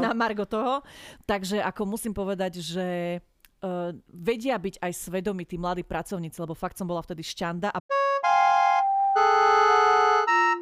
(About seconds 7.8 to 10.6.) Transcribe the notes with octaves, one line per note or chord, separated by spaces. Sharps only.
C#5
F5 G5 G#5 C6
G#4 A4 F#6
F#5
F4 A#5 E6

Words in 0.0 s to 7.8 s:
Na margo toho. Takže ako musím povedať, že uh, vedia byť aj svedomí tí mladí pracovníci, lebo fakt som bola vtedy šťanda a